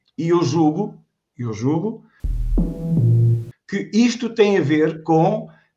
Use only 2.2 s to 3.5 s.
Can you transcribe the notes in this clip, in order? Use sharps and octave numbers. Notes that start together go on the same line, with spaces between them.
D#1
E3
A#2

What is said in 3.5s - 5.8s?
que isto tem a ver com